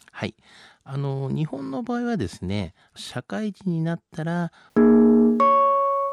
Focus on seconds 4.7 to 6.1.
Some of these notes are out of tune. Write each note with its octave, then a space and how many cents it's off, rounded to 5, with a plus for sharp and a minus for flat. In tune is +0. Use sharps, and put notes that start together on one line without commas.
A#3 +0 D#4 -35 G#4 +0
C#5 +0 C#6 +0